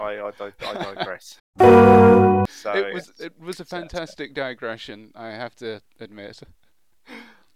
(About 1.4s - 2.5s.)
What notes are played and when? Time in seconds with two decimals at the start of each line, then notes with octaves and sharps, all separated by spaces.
1.60 G2 A#3 F#4 B4